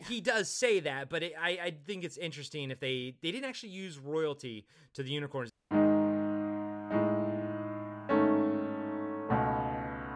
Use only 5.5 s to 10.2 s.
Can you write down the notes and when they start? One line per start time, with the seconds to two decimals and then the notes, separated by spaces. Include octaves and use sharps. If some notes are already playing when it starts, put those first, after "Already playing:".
5.71 G#2 D#3 G#3 D#4
6.90 A2 G#3 D#4
8.09 G#2 D#3 A3 C#4
9.29 C#2 B2 A3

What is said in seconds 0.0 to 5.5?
he does say that, but it, I, I think it's interesting if they they didn't actually use royalty to the unicorns.